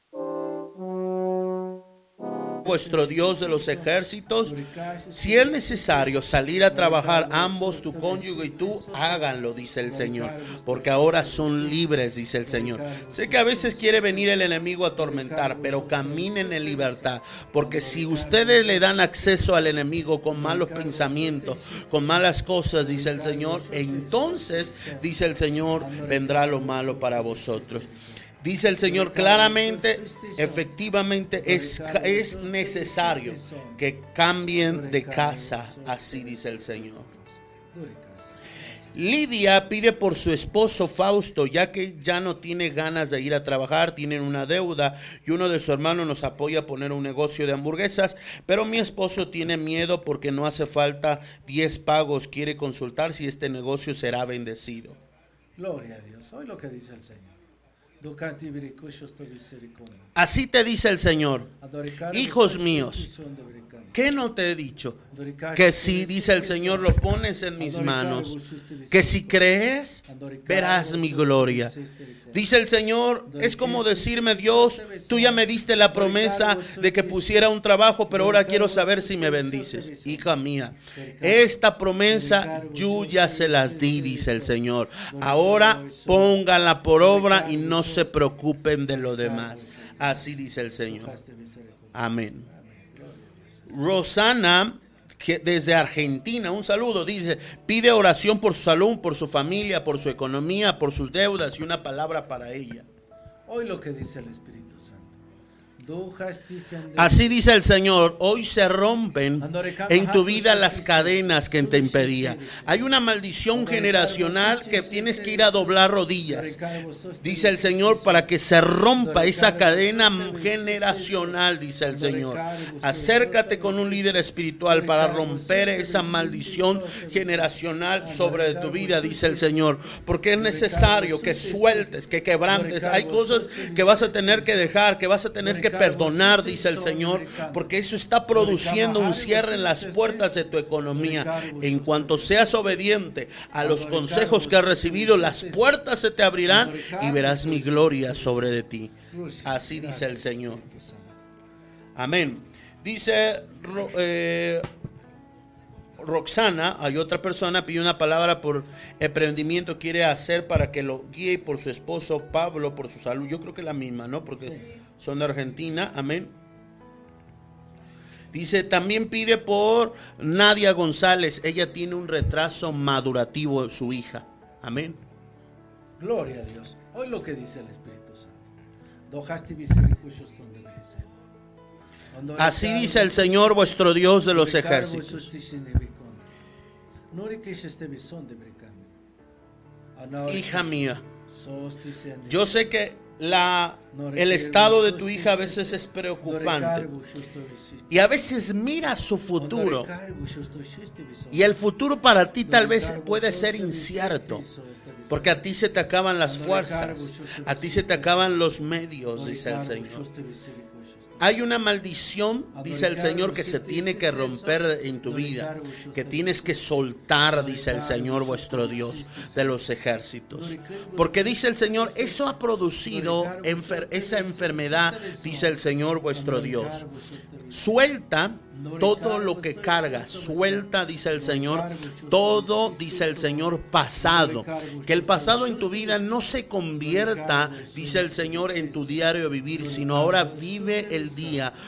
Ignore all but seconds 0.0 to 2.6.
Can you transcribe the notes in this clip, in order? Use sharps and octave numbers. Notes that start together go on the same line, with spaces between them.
E3 D4 E4 G4 C5
F#3
C#3 F3 G#3 B3 D#4 G4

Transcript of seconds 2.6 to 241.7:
vuestro Dios de los ejércitos, si es necesario salir a trabajar ambos, tu cónyuge y tú, háganlo, dice el Señor, porque ahora son libres, dice el Señor. Sé que a veces quiere venir el enemigo a atormentar, pero caminen en libertad, porque si ustedes le dan acceso al enemigo con malos pensamientos, con malas cosas, dice el Señor, entonces, dice el Señor, vendrá lo malo para vosotros. Dice el Señor claramente, efectivamente es, es necesario que cambien de casa, así dice el Señor. Lidia pide por su esposo Fausto, ya que ya no tiene ganas de ir a trabajar, tienen una deuda y uno de sus hermanos nos apoya a poner un negocio de hamburguesas, pero mi esposo tiene miedo porque no hace falta 10 pagos, quiere consultar si este negocio será bendecido. Gloria a Dios, hoy lo que dice el Señor. Así te dice el Señor. Hijos míos. ¿Qué no te he dicho? Que si, dice el. Señor, lo pones en mis manos. Que si crees, verás mi gloria. Dice el Señor, es como decirme, Dios, tú ya me diste la promesa de que pusiera un trabajo, pero ahora quiero saber si me bendices. Hija mía, esta promesa yo ya se las di, dice el Señor. Ahora pónganla por obra y no se preocupen de lo demás. Así dice el Señor. Amén. Rosana, que desde Argentina, un saludo, dice, pide oración por su salud, por su familia, por su economía, por sus deudas y una palabra para ella. Hoy lo que dice el Espíritu Así dice el Señor, hoy se rompen en tu vida las cadenas que te impedían. Hay una maldición generacional que tienes que ir a doblar rodillas. Dice el Señor para que se rompa esa cadena generacional, dice el Señor. Acércate con un líder espiritual para romper esa maldición generacional sobre tu vida, dice el Señor. Porque es necesario que sueltes, que quebrantes. Hay cosas que vas a tener que dejar, que vas a tener que perdonar, dice el Señor. Porque eso está produciendo un cierre en las puertas de tu economía. En cuanto seas obediente a los consejos que has recibido, las puertas se te abrirán y verás mi gloria sobre de ti. Así dice el Señor. Amén. Dice eh, Roxana, hay otra persona, pide una palabra por emprendimiento, quiere hacer para que lo guíe por su esposo Pablo, por su salud. Yo creo que es la misma, ¿no? Porque son de Argentina. Amén. Dice, también pide por Nadia González. Ella tiene un retraso madurativo, su hija. Amén. Gloria a Dios. Hoy lo que dice el Espíritu Santo. Así dice el Señor vuestro Dios de los ejércitos. Hija mía, yo sé que la, el estado de tu hija a veces es preocupante. y a veces mira su futuro. y el futuro para ti tal vez puede ser incierto porque a ti se te acaban las fuerzas, a ti se te acaban los medios, dice el Señor. Hay una maldición, dice el Señor, que se tiene que romper en tu vida, que tienes que soltar, dice el Señor vuestro Dios de los ejércitos. Porque dice el Señor, eso ha producido enfer- esa enfermedad, dice el Señor vuestro Dios. Suelta todo lo que carga, suelta, dice el Señor, todo, dice el Señor, pasado. Que el pasado en tu vida no se convierta, dice el Señor, en tu diario vivir, sino ahora vive el día